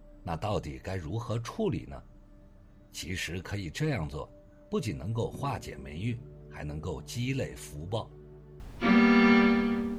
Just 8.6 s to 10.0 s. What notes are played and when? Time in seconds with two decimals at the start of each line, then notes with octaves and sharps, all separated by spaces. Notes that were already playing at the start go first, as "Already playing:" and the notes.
8.81 G3 A#3 B3